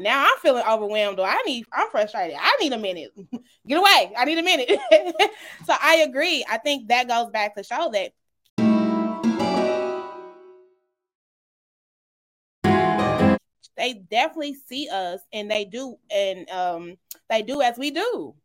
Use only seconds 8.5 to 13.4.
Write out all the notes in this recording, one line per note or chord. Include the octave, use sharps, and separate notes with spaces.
G3 A3 D#4 E4 F#4
A#3 B3 E4
F#2 E4 G4 D5 G#5
E4 F#4 G4 D#5
E3 G#3 A#3 F4 F#4
D#2 A#2 D5 D#5 G#5
F#2 E3 G#3 B3 C4 F4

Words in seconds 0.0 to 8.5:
Now i'm feeling overwhelmed. Or i need i'm frustrated. I need a minute. Get away. I need a minute. So i agree. I think that goes back to show that